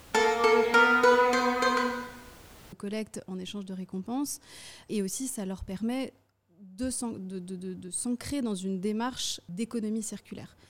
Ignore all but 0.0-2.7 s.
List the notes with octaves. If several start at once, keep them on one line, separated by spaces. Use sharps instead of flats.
A#3 A4
A4
A#3
B3 A#4
B4
C5
C5
B4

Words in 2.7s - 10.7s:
collecte en échange de récompenses et aussi ça leur permet de s'an- de- de- de- de s'ancrer dans une démarche d'économie circulaire.